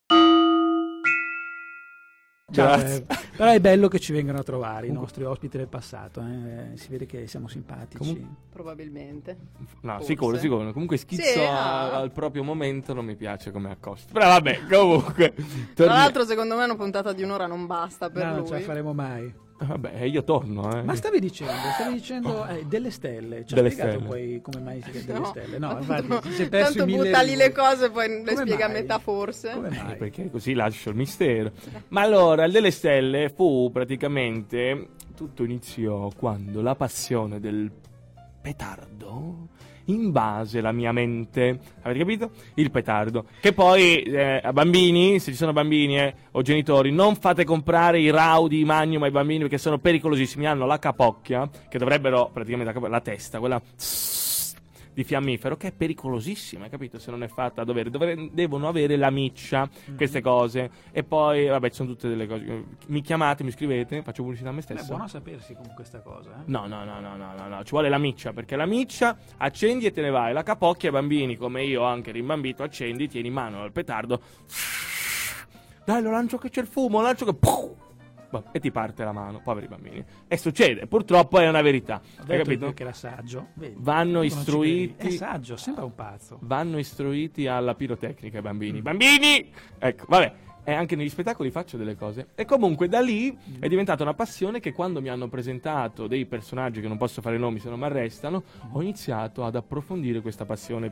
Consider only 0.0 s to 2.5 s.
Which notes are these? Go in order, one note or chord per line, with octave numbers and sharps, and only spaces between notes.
E4 F5 D#6 F6 F#7
F6 B6 C#7 D#7 E7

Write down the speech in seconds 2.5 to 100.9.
Ciao. Ciao, Grazie. eh, però è bello che ci vengano a trovare i nostri ospiti del passato. eh, Si vede che siamo simpatici. Comun- Probabilmente. No, Forse. sicuro, sicuro. Comunque schizzo Sì, a- no. al proprio momento non mi piace come accosto. Però vabbè, comunque. Tra l'altro, secondo me una puntata di un'ora non basta per No, non lui. ce la faremo mai. Vabbè, io torno, eh. Ma stavi dicendo, stavi dicendo eh, delle stelle. Ci Delle spiegato stelle. poi come mai si chiama delle No. stelle? No, infatti, si è perso Tanto butta lì le cose, poi le Come spiega a mai? metà forse. Come Eh, mai? Perché così lascio il mistero. Ma allora, il delle stelle fu praticamente. Tutto iniziò quando la passione del petardo invase la mia mente. Avete capito? Il petardo. Che poi eh, bambini, se ci sono bambini eh, o genitori, non fate comprare i raudi, i magnum ai bambini perché sono pericolosissimi. Hanno la capocchia, che dovrebbero praticamente la, la testa, quella di fiammifero che è pericolosissima, hai capito? Se non è fatta a dovere, Dovre- devono avere la miccia, queste cose. E poi, vabbè, ci sono tutte delle cose. Mi chiamate, mi scrivete, faccio pubblicità a me È stesso. buono a sapersi comunque questa cosa. Eh? No, no, no, no, no, no, no, ci vuole la miccia, perché la miccia accendi e te ne vai. La capocchia ai bambini, come io anche rimbambito, accendi, tieni in mano il petardo. Dai, lo lancio che c'è il fumo, lo lancio che... E ti parte la mano, poveri bambini. E succede, purtroppo è una verità. Ho Hai capito? che era saggio. Vedi, Vanno istruiti-. È saggio, sembra un pazzo. vanno istruiti alla pirotecnica i bambini. Bambini! Ecco, vabbè. E anche negli spettacoli faccio delle cose. E comunque da lì è diventata una passione che quando mi hanno presentato dei personaggi che non posso fare nomi se non mi arrestano, ho iniziato ad approfondire questa passione